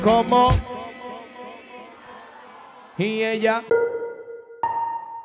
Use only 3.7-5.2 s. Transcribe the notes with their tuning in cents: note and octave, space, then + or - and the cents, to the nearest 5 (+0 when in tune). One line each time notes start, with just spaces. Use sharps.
A#4 +10
A#5 -20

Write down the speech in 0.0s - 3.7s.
como y ella